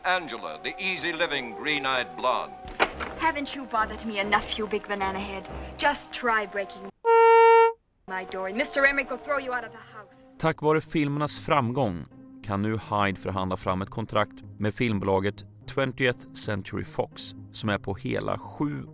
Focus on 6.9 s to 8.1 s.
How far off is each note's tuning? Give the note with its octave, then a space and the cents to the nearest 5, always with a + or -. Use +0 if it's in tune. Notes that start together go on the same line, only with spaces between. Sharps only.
A#4 -35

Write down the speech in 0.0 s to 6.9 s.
Angela, the easy living, green eyed blonde. Haven't you bothered me enough, you big banana head? Just try breaking